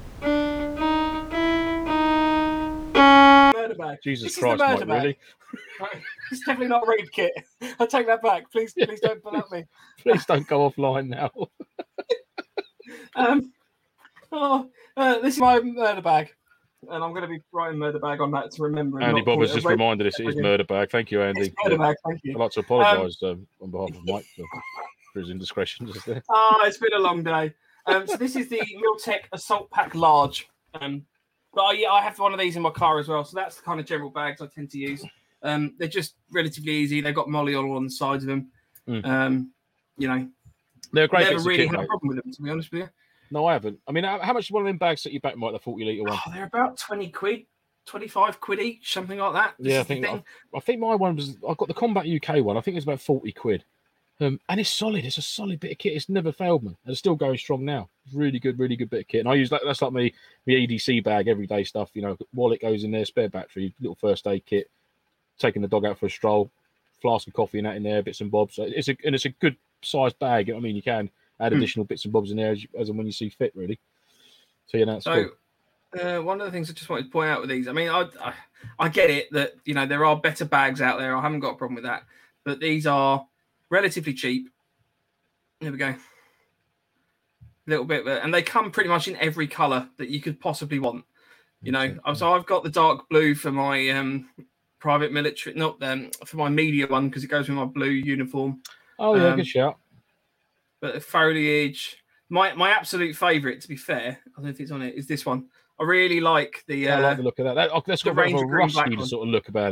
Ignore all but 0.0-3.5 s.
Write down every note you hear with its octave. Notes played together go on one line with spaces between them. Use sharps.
D4
D#4
E4
D#4
C#4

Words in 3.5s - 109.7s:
Murder bag. Jesus This is the Christ, murder Mike, bag. really? It's definitely not a rape kit. I take that back. Please, please don't pull at me. Please don't go offline now. Um, oh, uh, this is my murder bag, and I'm going to be writing murder bag on that to remember. and Andy not Bob has just reminded us it is murder bag. Thank you, It's Andy. murder bag. Thank you. I'd like to apologise um, on behalf of Mike for, for his indiscretion just there. Ah, it's been a long day. Um, so this is the Mil-Tec Assault Pack Large. Um, but I, yeah, I have one of these in my car as well. So that's the kind of general bags I tend to use. Um, they're just relatively easy. They've got MOLLE all on the sides of them. Mm. Um, you know, They're great never really had a problem with them, to be honest with you. No, I haven't. I mean, how, much is one of them bags set you back, Mike? The forty litre one. Oh, they're about 20 quid, 25 quid each, something like that. This Yeah, I think thing. I think my one was. I got the Kombat UK one. I think it was about forty quid, um, and it's solid. It's a solid bit of kit. It's never failed me. And it's still going strong now. It's really good, really good bit of kit. And I use that. That's like my my EDC bag, everyday stuff. You know, wallet goes in there, spare battery, little first aid kit, taking the dog out for a stroll, flask of coffee and that in there, bits and bobs. So it's a and it's a good sized bag. You know I mean, you can add Hmm. additional bits and bobs in there as, as and when you see fit, really. So yeah, that's So, cool. uh, one of the things I just wanted to point out with these, I mean, I, I I get it that you know there are better bags out there. I haven't got a problem with that, but these are relatively cheap. There we go. A little bit, and they come pretty much in every color that you could possibly want. You know, so I've got the dark blue for my um, private military, not um, for my media one because it goes with my blue uniform. Oh yeah, um, good shout. But the foliage, my my absolute favourite, to be fair, I don't know if it's on it, is this one. I really like the. Yeah, I Uh, like the look of that. that oh, that's got a bit of Ranger a green rusty sort of look about